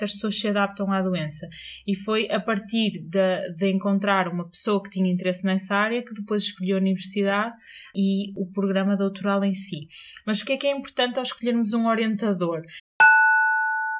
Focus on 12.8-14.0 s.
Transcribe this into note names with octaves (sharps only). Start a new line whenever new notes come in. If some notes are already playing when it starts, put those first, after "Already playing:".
A5 F#6